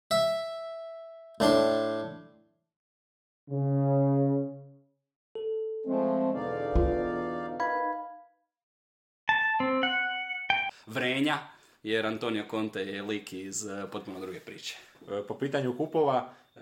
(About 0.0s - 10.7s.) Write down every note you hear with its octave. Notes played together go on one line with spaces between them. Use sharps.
E5
A2 D4 C6
C#3
A4
F3 G#3 A3 C4
E2 B2 D3 D#4 D5 F5
F4
D#3 D#4 B4 F5 B5 G#6
A5
C4
F#5
G5